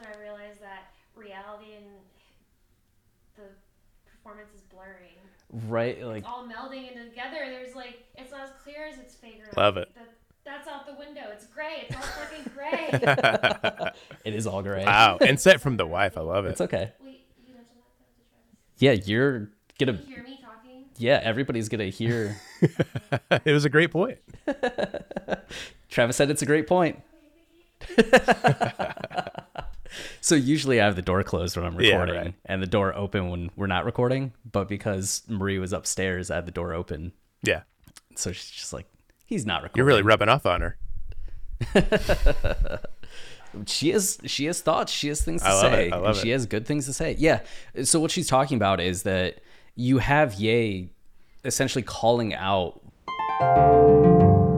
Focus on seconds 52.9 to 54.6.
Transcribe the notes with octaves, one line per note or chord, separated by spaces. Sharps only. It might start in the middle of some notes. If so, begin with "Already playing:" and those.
C6
A5
G5
C3 C5 F5
D2
C4
G3
F3
G2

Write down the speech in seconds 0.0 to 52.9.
when I realized that reality and the performance is blurring. Right, like It's all melding into together. There's like, it's not as clear as it's fake. or Love not. it. That, that's out the window. It's gray. It's all fucking gray. it is all gray. wow And set from the wife i love it It's okay. Wait, you mentioned that to Travis. Yeah, you're gonna You hear me talking? Yeah, everybody's gonna hear it was a great point Travis said it's a great point. so usually I have the door closed when I'm Yeah, recording right. and the door open when we're not recording, but because Marie was upstairs, I had the door open. yeah So she's just like, he's not recording. you're really rubbing off on her she has she has thoughts she has things to say it. I love and she has good things to say yeah so what she's talking about is that you have Ye essentially calling out